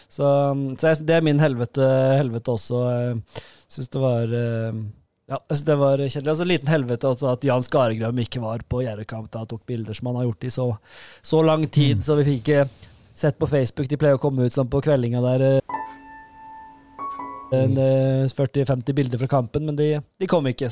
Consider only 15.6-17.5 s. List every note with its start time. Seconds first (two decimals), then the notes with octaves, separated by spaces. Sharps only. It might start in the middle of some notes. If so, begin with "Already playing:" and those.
15.69 B5
15.74 A5
16.99 C#6
17.19 B5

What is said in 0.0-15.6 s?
Så, så jeg, det er min helvete, helvete også. Jeg syns det var eh, ja, synes det var kjedelig. Altså, liten helvete at, at Jan Skaregram ikke var på Gjerdekamp da tok bilder som han har gjort i så, så lang tid, så vi fikk ikke sett på Facebook. De pleier å komme ut sånn på kveldinga der,